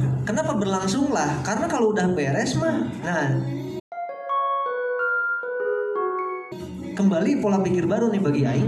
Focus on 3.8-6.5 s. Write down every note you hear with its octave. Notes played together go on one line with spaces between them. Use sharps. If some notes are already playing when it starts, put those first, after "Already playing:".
F5
C#5
C#6
B4
F6
B4
G#4
F#4
C#7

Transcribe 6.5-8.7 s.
kembali pola pikir baru nih bagi Aing.